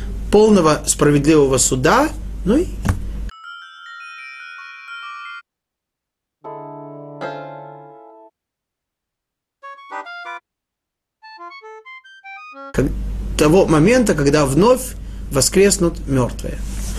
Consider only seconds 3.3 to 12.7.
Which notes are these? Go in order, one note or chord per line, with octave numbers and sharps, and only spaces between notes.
E6
F6
G6
A#6
D#7
D7
F#6
C#6
F6
D6
C7
D3 G#3 E4 A4
C#4 F4 A4 C5 E5
C#5
C#6
D4 D#4 G4 B4
F5
F4 B4 D6
A5
F4
C#6
A4
C6
G6
G5
D#6
C#4